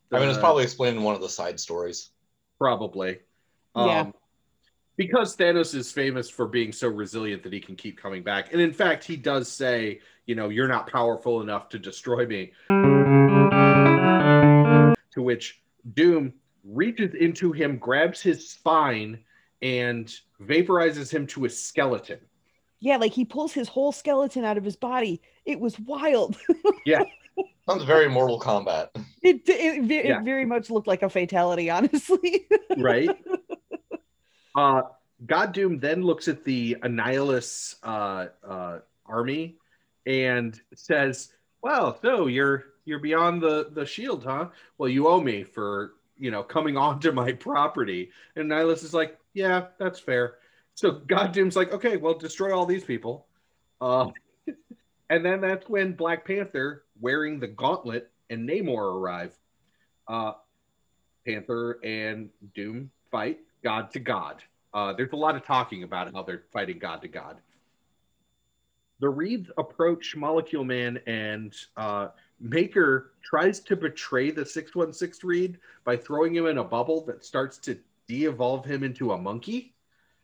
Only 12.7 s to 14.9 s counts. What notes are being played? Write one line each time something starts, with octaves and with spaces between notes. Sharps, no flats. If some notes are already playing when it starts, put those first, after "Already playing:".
Already playing: G3 G4
C#3
C#3
G3
C#3 G3 G4
C#3
E4
F#3
D3 D4
D3
A#3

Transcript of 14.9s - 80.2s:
To which Doom reaches into him, grabs his spine, and vaporizes him to a skeleton. yeah, like he pulls his whole skeleton out of his body. It was wild. Yeah. Sounds very Mortal Kombat. It it, ve- Yeah. it very much looked like a fatality, honestly. right? uh, God Doom then looks at the Annihilus uh, uh, army and says, "Well, so you're you're beyond the the shield, huh? Well, you owe me for you know coming onto my property." And Annihilus is like, "Yeah, that's fair." So God Doom's like, "Okay, well, destroy all these people." Uh, and then that's when Black Panther, wearing the gauntlet, and Namor arrive. Uh, Panther and Doom fight God to God. Uh, there's a lot of talking about how they're fighting God to God. The Reeds approach Molecule Man, and uh, Maker tries to betray the 616 Reed by throwing him in a bubble that starts to de evolve him into a monkey.